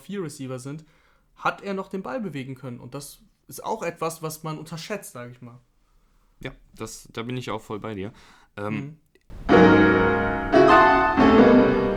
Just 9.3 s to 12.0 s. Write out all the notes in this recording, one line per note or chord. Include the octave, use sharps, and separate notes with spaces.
C#2 G#2 F#3 A#4
C#3 E4 F#4
F#5 A5 C6 D#6
D2 C3 C#4 A4
B2 G3 A#3 B3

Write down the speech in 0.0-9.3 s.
4 Receiver sind, hat er noch den Ball bewegen können. Und das ist auch etwas, was man unterschätzt, sage ich mal. Ja, das, da bin ich auch voll bei dir. Ähm, mhm.